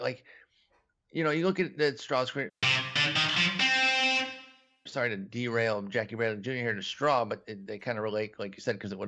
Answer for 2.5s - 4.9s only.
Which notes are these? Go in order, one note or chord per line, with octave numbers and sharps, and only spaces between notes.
C3
D3
D#3
F3
C4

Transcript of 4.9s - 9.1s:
Sorry to derail Jackie Bradley Jr. here to Straw, but it, they kind of relate, like you said, because it would